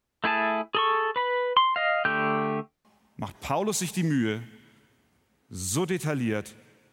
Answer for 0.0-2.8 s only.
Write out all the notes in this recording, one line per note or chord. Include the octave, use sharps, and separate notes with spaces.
A3 E4 G#4 A5
G#4 A4 C#6
B4 B5
C6
D#5 F5
D3 A3 G4 G6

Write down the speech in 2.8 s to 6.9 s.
macht Paulus sich die Mühe, so detailliert